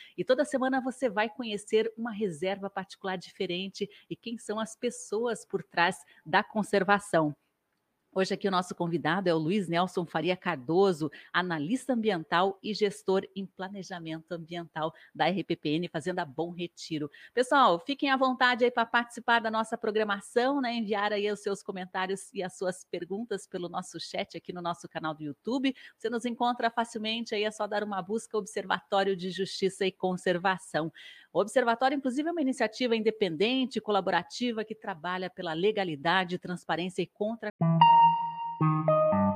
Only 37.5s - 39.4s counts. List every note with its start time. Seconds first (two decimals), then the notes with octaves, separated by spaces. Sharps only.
37.61 E3
37.81 A#5
38.61 D#3
38.88 D#5
39.12 G2